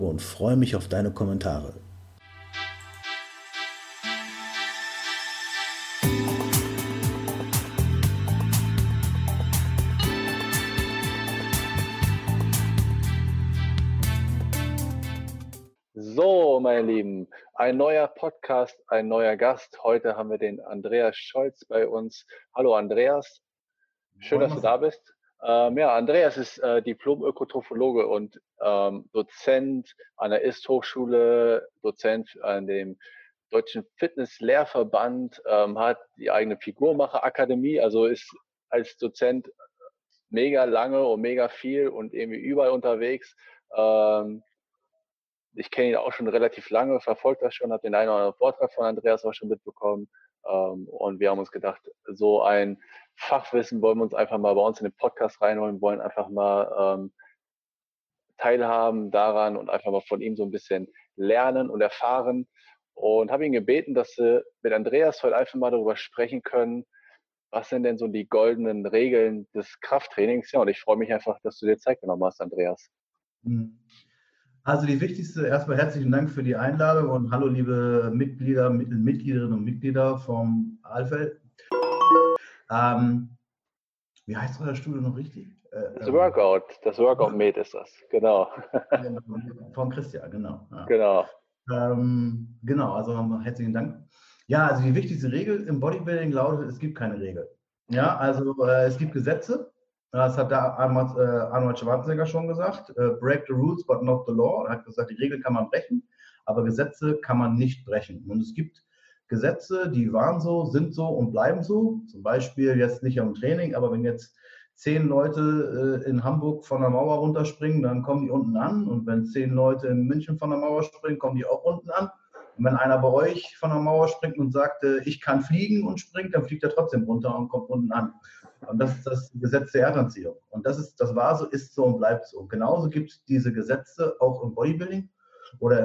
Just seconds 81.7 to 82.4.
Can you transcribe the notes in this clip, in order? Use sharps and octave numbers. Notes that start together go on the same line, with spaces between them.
F#4 B4 B5
A#5
B5
C#6
E4 B4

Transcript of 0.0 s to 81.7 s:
und freue mich auf deine Kommentare. So, meine Lieben, ein neuer Podcast, ein neuer Gast. Heute haben wir den Andreas Scholz bei uns. Hallo Andreas, schön, dass du da bist. Ähm, ja, Andreas ist äh, Diplom-Ökotrophologe und ähm, Dozent an der IST-Hochschule, Dozent an dem Deutschen Fitness-Lehrverband, ähm, hat die eigene Figurmacher-Akademie, also ist als Dozent mega lange und mega viel und irgendwie überall unterwegs. Ähm, ich kenne ihn auch schon relativ lange, verfolgt das schon, habe den einen oder anderen Vortrag von Andreas auch schon mitbekommen. Ähm, und wir haben uns gedacht, so ein Fachwissen wollen wir uns einfach mal bei uns in den Podcast reinholen, wollen einfach mal ähm, teilhaben daran und einfach mal von ihm so ein bisschen lernen und erfahren. Und habe ihn gebeten, dass wir mit Andreas heute einfach mal darüber sprechen können, was sind denn so die goldenen Regeln des Krafttrainings? Ja, und ich freue mich einfach, dass du dir Zeit genommen hast, Andreas. Mhm. Also die wichtigste, erstmal herzlichen Dank für die Einladung und hallo liebe Mitglieder, Mitgliederinnen und Mitglieder vom Alfeld.